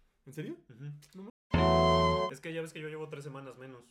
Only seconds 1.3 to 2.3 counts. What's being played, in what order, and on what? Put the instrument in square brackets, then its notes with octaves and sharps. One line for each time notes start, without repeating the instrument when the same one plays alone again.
[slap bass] E2 E3 [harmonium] F#3 A3 [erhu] C6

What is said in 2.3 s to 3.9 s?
Es que ya ves que yo llevo tres semanas menos.